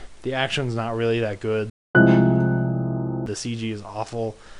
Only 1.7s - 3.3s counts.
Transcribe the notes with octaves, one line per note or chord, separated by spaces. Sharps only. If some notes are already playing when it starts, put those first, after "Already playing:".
C2 C3 F3 G#3 F#6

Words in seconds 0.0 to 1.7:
the action's not really that good.